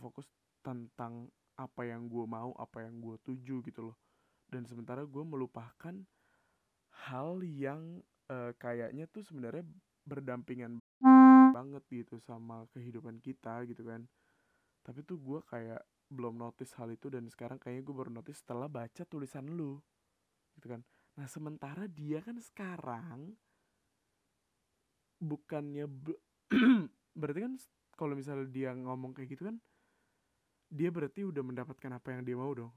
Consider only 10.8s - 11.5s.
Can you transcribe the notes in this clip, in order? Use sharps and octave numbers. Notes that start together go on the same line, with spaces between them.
C4